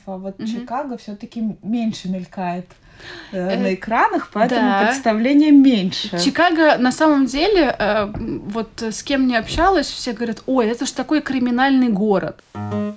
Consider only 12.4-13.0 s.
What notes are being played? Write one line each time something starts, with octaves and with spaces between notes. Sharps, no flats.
G#2
G#3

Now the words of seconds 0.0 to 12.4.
а вот mm-hmm. Чикаго все-таки меньше мелькает. Э, на экранах, поэтому да. представление меньше. Чикаго на самом деле, э, вот с кем не общалась, все говорят, ой, это же такой криминальный город.